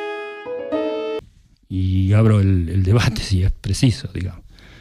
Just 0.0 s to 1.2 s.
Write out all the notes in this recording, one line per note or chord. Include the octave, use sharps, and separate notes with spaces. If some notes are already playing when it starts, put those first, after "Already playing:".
Already playing: E4 G#4
B4
C#5
D#4 A4 D#5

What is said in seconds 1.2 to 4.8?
Y abro el, debate si es preciso, digamos.